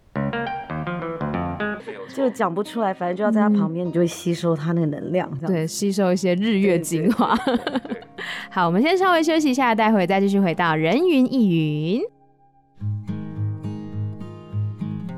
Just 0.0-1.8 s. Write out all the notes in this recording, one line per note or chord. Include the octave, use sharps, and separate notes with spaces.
C#2
A#3
G5
D#2
F3
E3
D2
F2
G#3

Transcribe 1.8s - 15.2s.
就讲不出来，反正就要在他旁边，你就会吸收他那个能量，对，吸收一些日月精华。好，我们先稍微休息一下，待会再继续回到人云亦云。